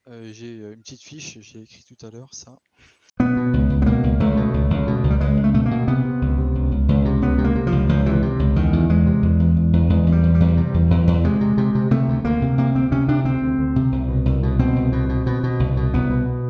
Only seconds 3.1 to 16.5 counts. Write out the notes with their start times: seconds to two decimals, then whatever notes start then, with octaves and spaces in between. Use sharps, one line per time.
3.20 B2 B3
3.37 B2
3.54 C#2
3.70 C#2
3.82 B3
3.86 B2 A#3
4.03 C#2
4.20 C#2 A3
4.37 B2
4.54 C#2
4.70 C#2
4.87 B2
5.04 C#2
5.10 G3
5.21 C#2 G#3
5.37 C#2
5.44 A3
5.54 B2 A3
5.66 A#3
5.71 B2
5.88 C3 B3
6.05 C3
6.22 C#2
6.38 C3
6.55 C#2
6.71 C#2
6.89 C#2
7.05 C3
7.22 C#2 B3
7.38 C3
7.44 A#3
7.55 C3
7.67 F3
7.72 C#2
7.89 C#2 F3
8.06 C3 E3
8.22 C3
8.39 C#2
8.56 E2 D#3
8.73 E2
8.89 E2 G#3
9.06 C3
9.22 E2
9.40 E2
9.57 E2
9.73 E2
9.90 E2 G#3
10.07 E2
10.12 G3
10.24 E2
10.35 G3
10.40 E2
10.57 C3
10.74 E2
10.91 E2
11.07 E2
11.24 C3 G#3
11.41 C3
11.58 C3
11.75 C3
11.91 C3 A3
12.08 D2
12.25 D2 A#3
12.42 C3
12.58 C3 A#3
12.75 D2 C4
12.92 C3 C#4
13.08 C3 D4
13.25 D2 C4
13.42 D2
13.59 D2
13.76 C3
13.92 C2
14.08 B2
14.26 C2
14.43 B2
14.59 B2 C4
14.76 C2
14.92 B2
15.09 B2
15.26 B2
15.43 B2
15.60 C2
15.77 B2
15.94 C2 B3
16.10 B2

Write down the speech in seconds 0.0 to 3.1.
Euh, j'ai euh, une petite fiche, j'ai écrit tout à l'heure ça.